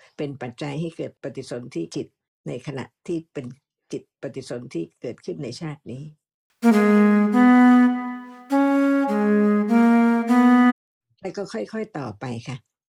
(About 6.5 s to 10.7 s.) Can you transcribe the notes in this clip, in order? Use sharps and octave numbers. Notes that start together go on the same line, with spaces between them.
A#3
G#3
B3
C#4
G#3
A#3
B3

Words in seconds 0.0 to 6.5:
เป็นปัจจัยให้เกิดปฏิสนธิจิตในขณะที่เป็นจิตปฏิสนธิเกิดขึ้นในชาตินี้